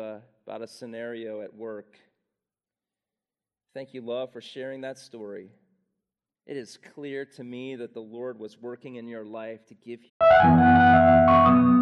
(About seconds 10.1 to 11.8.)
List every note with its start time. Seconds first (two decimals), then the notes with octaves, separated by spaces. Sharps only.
10.21 E5
10.30 F#5
10.40 F#2 G#5
10.43 E3 B3
10.58 F#5
10.75 F#5
10.93 E5
11.28 C#6
11.46 B2 F#3 B3 D#6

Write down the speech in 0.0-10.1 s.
uh, about a scenario at work. Thank you, love, for sharing that story. It is clear to me that the Lord was working in your life to give